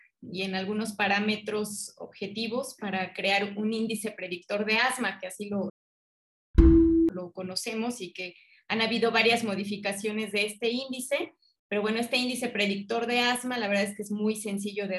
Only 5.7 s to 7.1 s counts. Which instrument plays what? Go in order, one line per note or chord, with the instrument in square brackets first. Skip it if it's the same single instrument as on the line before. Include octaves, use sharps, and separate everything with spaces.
[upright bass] E4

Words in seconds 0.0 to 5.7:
y en algunos parámetros objetivos para crear un índice predictor de asma, que así lo,